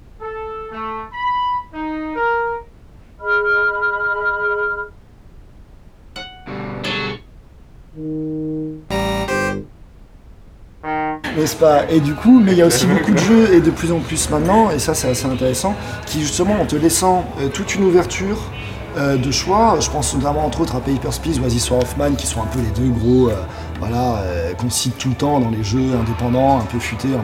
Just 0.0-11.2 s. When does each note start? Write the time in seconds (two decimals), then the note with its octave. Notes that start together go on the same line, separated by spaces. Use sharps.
0.20 A4
0.71 A3
1.12 B5
1.72 D#4
2.14 A#4
3.19 G#4 D#5 B5 F6
6.16 F#5
6.47 B2 D3 G3
6.84 F#3 G#4 A4
7.95 D#3
8.89 A1 G3 A#5
9.28 G1 G4 C5
10.83 D#3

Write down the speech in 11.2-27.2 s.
n'est-ce pas? Et du coup, mais il y a aussi beaucoup de jeux et de plus en plus maintenant, et ça c'est assez intéressant, qui justement en te laissant euh, toute une ouverture euh, de choix, je pense notamment entre autres à Papers, Please ou Aziz War of Mine, qui sont un peu les deux gros, euh, voilà, euh, qu'on cite tout le temps dans les jeux indépendants, un peu futés, un